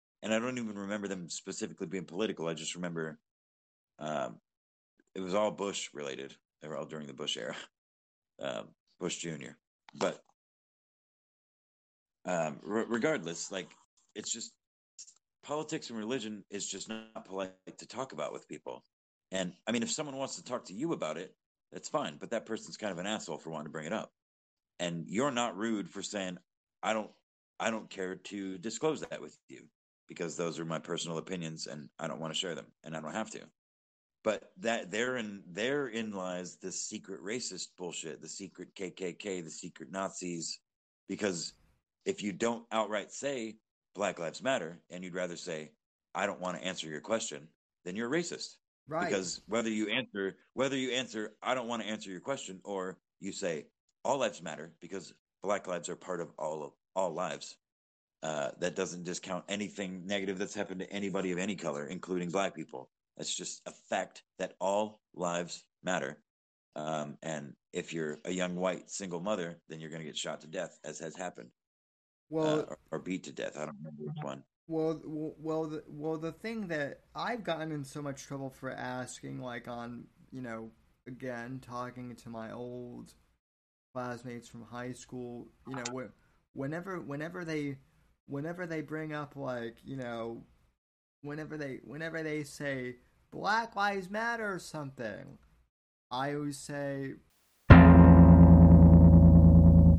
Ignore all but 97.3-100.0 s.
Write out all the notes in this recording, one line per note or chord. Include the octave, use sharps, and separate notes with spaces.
A1 E2 F3 C4